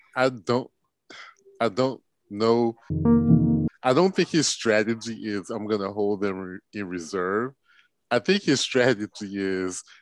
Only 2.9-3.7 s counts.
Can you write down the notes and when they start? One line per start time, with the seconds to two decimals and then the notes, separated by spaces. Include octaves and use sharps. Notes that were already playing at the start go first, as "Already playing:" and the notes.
Already playing: F2 C3 D#3
3.05 A#3
3.28 F2 C3 D#3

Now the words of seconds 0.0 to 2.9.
i don't i don't know